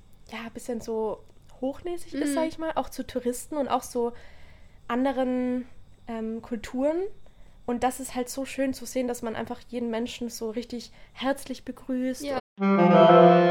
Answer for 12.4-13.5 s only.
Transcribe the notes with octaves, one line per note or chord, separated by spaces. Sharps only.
G3
F3
F3
E3
F3